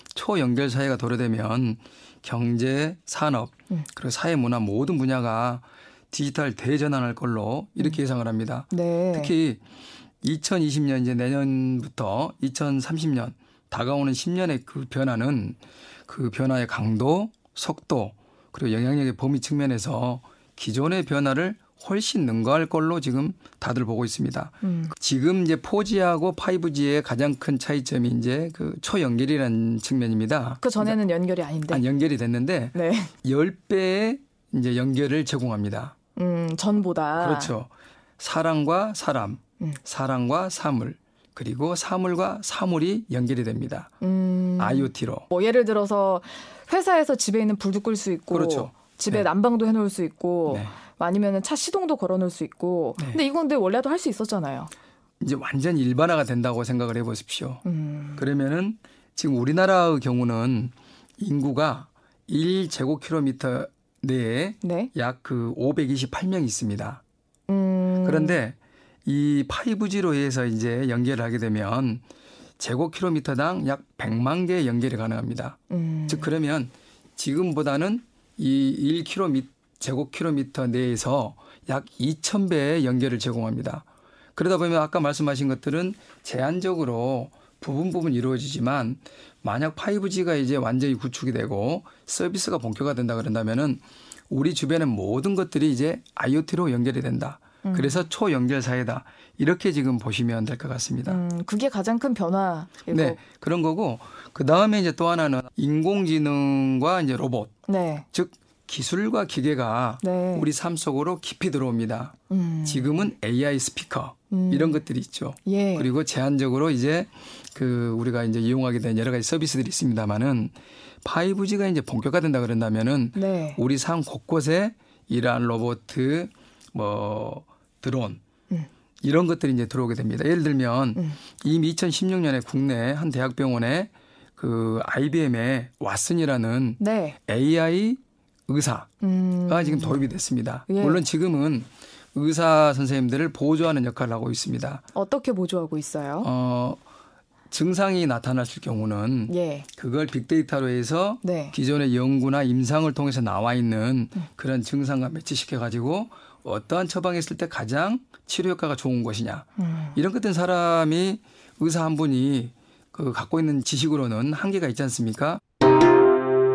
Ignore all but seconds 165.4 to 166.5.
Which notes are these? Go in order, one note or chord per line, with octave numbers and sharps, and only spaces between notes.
C3 D#4
F4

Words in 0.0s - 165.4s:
초연결 사회가 도래되면 경제, 산업, 음. 그리고 사회 문화 모든 분야가 디지털 대전환할 걸로 이렇게 음. 예상을 합니다. 네. 특히 2020년 이제 내년부터 2030년 다가오는 10년의 그 변화는 그 변화의 강도, 속도, 그리고 영향력의 범위 측면에서 기존의 변화를 훨씬 능가할 걸로 지금 다들 보고 있습니다. 음. 지금 이제 4G하고 5G의 가장 큰 차이점이 이제 그 초연결이라는 측면입니다. 그 전에는 연결이 아닌데. 아, 연결이 됐는데 네. 10배의 이제 연결을 제공합니다. 음, 전보다. 그렇죠. 사람과 사람, 음. 사람과 사물, 그리고 사물과 사물이 연결이 됩니다. 음. IoT로. 뭐 예를 들어서 회사에서 집에 있는 불도 끌 수 있고 그렇죠. 집에 네. 난방도 해 놓을 수 있고 네. 아니면 차 시동도 걸어놓을 수 있고. 네. 근데 이건 근데 원래도 할 수 있었잖아요. 이제 완전 일반화가 된다고 생각을 해보십시오. 음. 그러면은 지금 우리나라의 경우는 인구가 1제곱킬로미터 내에 네? 약그 528명 있습니다. 음. 그런데 이 5G로 해서 이제 연결을 하게 되면 제곱킬로미터당 약 100만 개의 연결이 가능합니다. 음. 즉 그러면 지금보다는 이 1km 제곱킬로미터 내에서 약 2,000배의 연결을 제공합니다. 그러다 보면 아까 말씀하신 것들은 제한적으로 부분 부분 이루어지지만 만약 5G가 이제 완전히 구축이 되고 서비스가 본격화된다 그런다면은 우리 주변의 모든 것들이 이제 IoT로 연결이 된다. 음. 그래서 초연결 사회다. 이렇게 지금 보시면 될 것 같습니다. 음, 그게 가장 큰 변화. 네, 그런 거고 그 다음에 이제 또 하나는 인공지능과 이제 로봇. 네. 즉 기술과 기계가 네. 우리 삶 속으로 깊이 들어옵니다. 음. 지금은 AI 스피커 음. 이런 것들이 있죠. 예. 그리고 제한적으로 이제 그 우리가 이제 이용하게 된 여러 가지 서비스들이 있습니다만은 5G가 이제 본격화된다 그런다면은 네. 우리 삶 곳곳에 이러한 로봇, 뭐 드론 음. 이런 것들이 이제 들어오게 됩니다. 예를 들면 음. 이미 2016년에 국내 한 대학병원에 그 IBM의 왓슨이라는 네. AI 의사가 음. 지금 도입이 됐습니다. 예. 물론 지금은 의사 선생님들을 보조하는 역할을 하고 있습니다. 어떻게 보조하고 있어요? 어, 증상이 나타났을 경우는 예. 그걸 빅데이터로 해서 네. 기존의 연구나 임상을 통해서 나와 있는 음. 그런 증상과 매치시켜 가지고 어떠한 처방했을 때 가장 치료 효과가 좋은 것이냐 음. 이런 것들 사람이 의사 한 분이 그 갖고 있는 지식으로는 한계가 있지 않습니까?